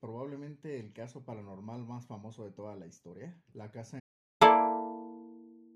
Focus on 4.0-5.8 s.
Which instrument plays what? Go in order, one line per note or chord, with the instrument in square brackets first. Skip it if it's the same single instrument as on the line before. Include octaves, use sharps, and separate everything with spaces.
[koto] A#3 E4 A4 D5